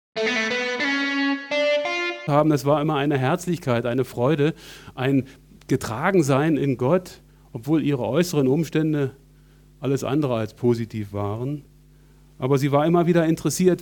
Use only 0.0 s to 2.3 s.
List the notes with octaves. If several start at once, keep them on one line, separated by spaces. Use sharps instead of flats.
A3
B3
A3
B3
D4
C#4
D4
F4